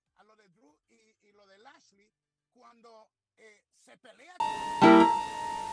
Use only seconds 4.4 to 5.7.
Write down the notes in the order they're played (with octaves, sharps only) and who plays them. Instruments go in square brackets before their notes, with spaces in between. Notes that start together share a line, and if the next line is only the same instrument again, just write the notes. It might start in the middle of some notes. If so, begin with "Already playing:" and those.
Already playing: [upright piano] A5 A#5
[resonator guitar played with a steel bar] G3 A#3 E4 A#4 [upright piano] A5
[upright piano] A#5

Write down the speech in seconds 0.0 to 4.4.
a lo de Drew y, y lo de Lashley cuando eh, se pelea